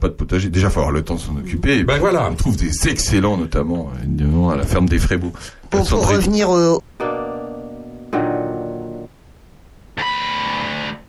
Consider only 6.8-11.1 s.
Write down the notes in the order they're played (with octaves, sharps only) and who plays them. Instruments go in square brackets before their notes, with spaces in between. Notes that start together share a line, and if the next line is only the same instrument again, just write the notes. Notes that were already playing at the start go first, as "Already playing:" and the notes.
[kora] B2 A#3 D4
A#2 D3 D#3 F#3
[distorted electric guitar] D2 B5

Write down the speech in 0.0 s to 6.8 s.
pas de potager. Déjà, faut avoir le temps de s'en occuper. Et Ben puis, voilà. On trouve des excellents, notamment, à la ferme des Frébeaux. Pour, revenir au,